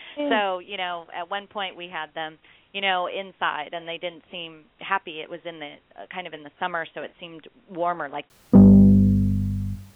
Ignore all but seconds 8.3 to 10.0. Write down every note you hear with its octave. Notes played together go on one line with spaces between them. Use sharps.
G1 G3 B3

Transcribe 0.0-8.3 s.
mm. so you know, at one point we had them, you know, inside, and they didn't seem happy. It was in the uh, kind of in the summer, so it seemed warmer, like